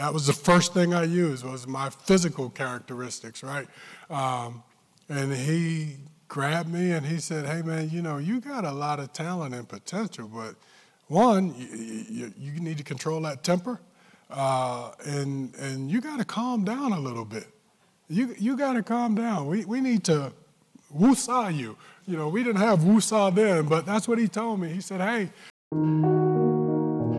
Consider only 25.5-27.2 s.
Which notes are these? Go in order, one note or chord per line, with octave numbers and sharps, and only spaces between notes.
D#3
F#4
A#3
D#4
A#2